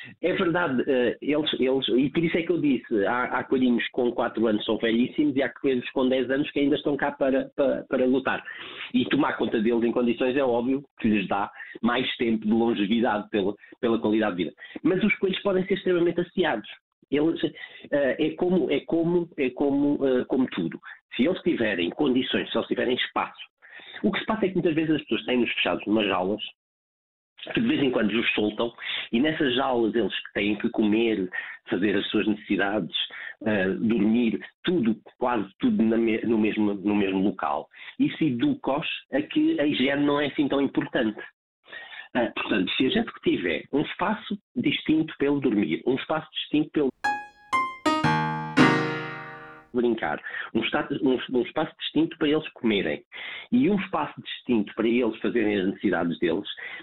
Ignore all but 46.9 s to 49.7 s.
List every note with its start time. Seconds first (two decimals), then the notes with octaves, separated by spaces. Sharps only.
47.04 G#5
47.53 C6
47.86 D#4
48.04 D#2
48.57 C3 D#3 F#3 A#3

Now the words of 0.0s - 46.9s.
é verdade, uh, eles, eles, e por isso é que eu disse: há, há coelhinhos com 4 anos são velhíssimos e há coelhos com 10 anos que ainda estão cá para, para, para lutar. E tomar conta deles em condições é óbvio que lhes dá mais tempo de longevidade pela, pela qualidade de vida. Mas os coelhos podem ser extremamente associados. Eles, uh, é como, é como, é como, uh, como tudo. Se eles tiverem condições, se eles tiverem espaço, o que se passa é que muitas vezes as pessoas têm-nos fechados numas jaulas que de vez em quando os soltam e nessas jaulas eles têm que comer, fazer as suas necessidades, uh, dormir, tudo, quase tudo me, no, mesmo, no mesmo local. Isso educa-os a que a higiene não é assim tão importante. Uh, portanto, se a gente tiver um espaço distinto ele dormir, um espaço distinto ele